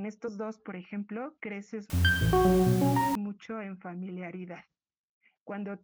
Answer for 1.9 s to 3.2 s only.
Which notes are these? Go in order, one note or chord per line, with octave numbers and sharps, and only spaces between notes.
F2
G6
A1
F#4
F#3
B2
C#4
A#5